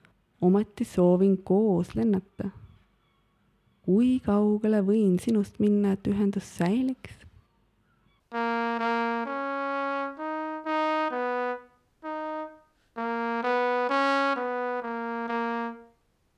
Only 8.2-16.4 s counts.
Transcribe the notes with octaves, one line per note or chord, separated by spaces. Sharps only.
A#3
A#3
C#4
D#4
D#4
B3
D#4
A#3
B3
C#4
B3
A#3
A#3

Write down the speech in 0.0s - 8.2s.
ometi soovin koos lennata kui kaugele võin sinust minna, et ühendus säiliks?